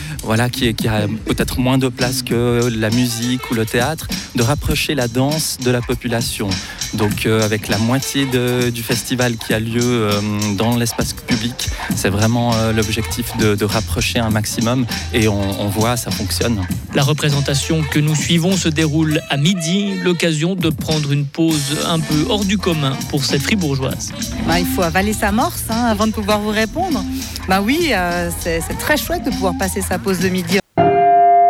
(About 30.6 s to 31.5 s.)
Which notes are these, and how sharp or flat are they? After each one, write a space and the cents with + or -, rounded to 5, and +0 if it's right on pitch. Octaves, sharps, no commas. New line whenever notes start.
G4 +35 F5 +0